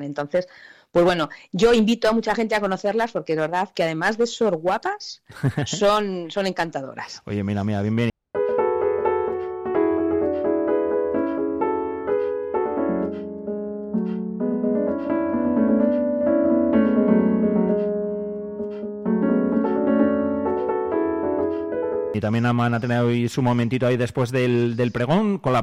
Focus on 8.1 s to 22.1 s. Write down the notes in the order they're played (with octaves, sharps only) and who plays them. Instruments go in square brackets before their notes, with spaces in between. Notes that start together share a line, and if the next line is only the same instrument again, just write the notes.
[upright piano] G#4 B4
B4
F#4 A4
G#4 B4
B4
F#4 A4
F#4 A4
F#4
E4 G#4
E4 G#4
G#4
D4 F#4
E4 G#4
G#4 B4
G#4 B4
C#4 E4
E4 G#4
F#4 A4
G#4 B4
F#4 A4
D4 F#4
C#4 E4
F#3
G#3
G#3
F#3 A3
G#3 B3
G#3
G#3 B3
B3 D4
C#4 E4
D4
C#4 E4
B3 D4
B3 D4
A3 C#4
A3 C#4
B3 D4
D4
C#4 E4
E4
B3 D4
A3 C#4
G#3 B3
G#3 B3
F#3 A3
G#3
G#3
F#3
G#3
G#3
G#3
F#3 A3
C#4
G#3 B3
A3 C#4
F#4 A4
D4 F#4
A3 C#4
D4
A3 C#4
F#4 A4
B4
F#4 A4
E4 G#4
D4 F#4
E4 G#4
B4
A4
G#4 B4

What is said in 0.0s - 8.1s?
Entonces, pues bueno, yo invito a mucha gente a conocerlas porque es verdad que además de ser guapas, son, son encantadoras. Oye, mira, mira, bien, bien.